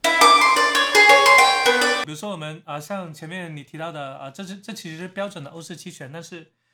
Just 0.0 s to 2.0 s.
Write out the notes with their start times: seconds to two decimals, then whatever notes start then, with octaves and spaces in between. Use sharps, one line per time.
0.04 E4
0.21 D6
0.41 C6
0.56 D5
0.75 C#5
0.95 G#4
1.09 C#5
1.26 C6
1.38 G5
1.66 B3
1.82 D5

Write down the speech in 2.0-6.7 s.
比如说我们啊，像前面你提到的啊，这是这其实是标准的欧式期权，但是